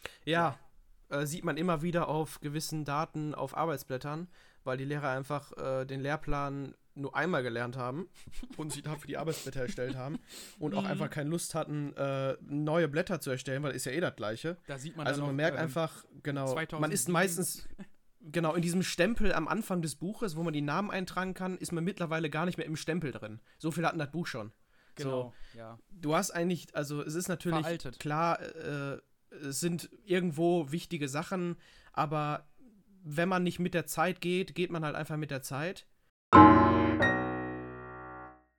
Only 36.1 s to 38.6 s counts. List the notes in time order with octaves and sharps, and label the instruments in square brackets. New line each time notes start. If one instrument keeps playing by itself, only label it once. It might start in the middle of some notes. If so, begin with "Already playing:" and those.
[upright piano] C2 F#2 A#2 [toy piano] D#4 C6 E6
[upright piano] B1 A#6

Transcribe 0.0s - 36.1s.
Ja, äh, sieht man immer wieder auf gewissen Daten auf Arbeitsblättern, weil die Lehrer einfach äh, den Lehrplan nur einmal gelernt haben und sich dafür die Arbeitsblätter erstellt haben und auch Mhm. einfach keine Lust hatten, äh, neue Blätter zu erstellen, weil ist ja eh das gleiche. da sieht man Also man auch, merkt ähm, einfach, genau, man 2007. ist meistens, genau, in diesem Stempel am Anfang des Buches, wo man die Namen eintragen kann, ist man mittlerweile gar nicht mehr im Stempel drin. So viel hatten das Buch schon. Genau, ja. du hast eigentlich, also es ist natürlich Veraltet. klar, äh, sind irgendwo wichtige Sachen, aber wenn man nicht mit der Zeit geht, geht man halt einfach mit der Zeit.